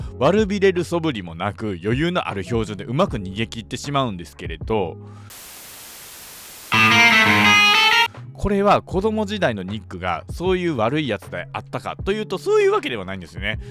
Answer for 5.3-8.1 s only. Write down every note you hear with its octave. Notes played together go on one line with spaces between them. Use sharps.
A2
A#3
A3
G#2
G#4
A4
A#4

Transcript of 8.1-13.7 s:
これは子供時代のニックがそういう悪いやつであったかというとそういうわけではないんですよね。